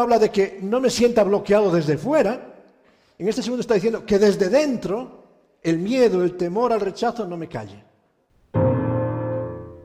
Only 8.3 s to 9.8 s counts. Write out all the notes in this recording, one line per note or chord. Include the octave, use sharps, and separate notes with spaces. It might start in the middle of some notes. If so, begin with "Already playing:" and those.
A#1 F2 D#3 C5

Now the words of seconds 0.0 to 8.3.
habla de que no me sienta bloqueado desde fuera, en este segundo está diciendo que desde dentro el miedo, el temor al rechazo no me calle.